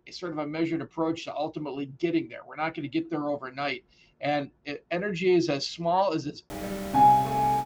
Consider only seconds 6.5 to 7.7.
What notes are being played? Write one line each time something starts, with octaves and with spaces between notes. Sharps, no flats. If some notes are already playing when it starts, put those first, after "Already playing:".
Already playing: B1 G3
G3
C3 G#5
A3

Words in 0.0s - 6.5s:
a sort of a measured approach to ultimately getting there. We're not going to get there overnight. And it, energy is as small as it's